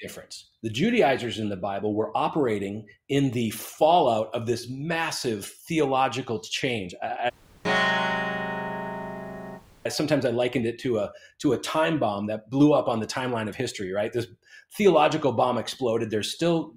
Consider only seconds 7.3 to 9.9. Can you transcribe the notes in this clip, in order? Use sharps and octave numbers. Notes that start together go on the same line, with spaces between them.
C3 F#3 G#3